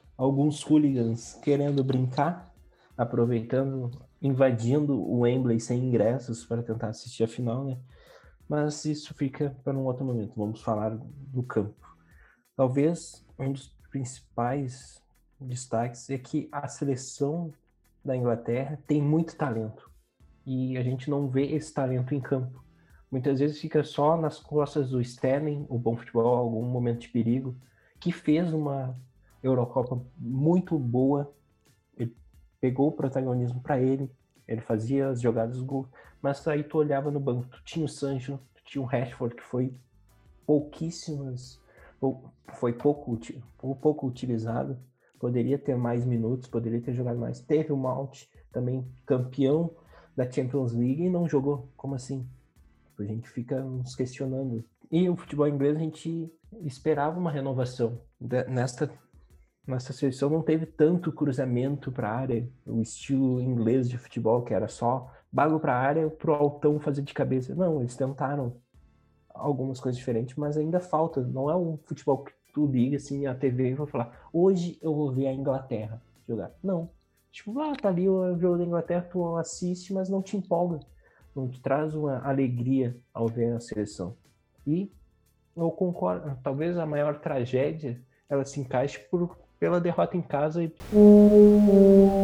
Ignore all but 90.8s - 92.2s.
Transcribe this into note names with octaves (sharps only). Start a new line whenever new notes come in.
G#3
G#3
G3